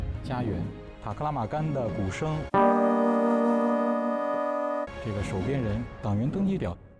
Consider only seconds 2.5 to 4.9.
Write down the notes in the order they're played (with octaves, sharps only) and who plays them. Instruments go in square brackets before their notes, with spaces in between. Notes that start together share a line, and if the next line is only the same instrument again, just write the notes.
[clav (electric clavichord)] G3 [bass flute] A#3 [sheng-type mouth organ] B3 D4 D#5